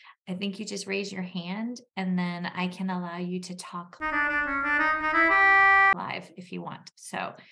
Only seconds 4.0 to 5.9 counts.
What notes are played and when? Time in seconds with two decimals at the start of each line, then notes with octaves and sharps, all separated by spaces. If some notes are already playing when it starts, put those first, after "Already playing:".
4.01 D#4
4.12 D4
4.29 D4
4.47 C#4
4.64 D4
4.80 D#4
5.01 D#4
5.14 E4
5.30 G4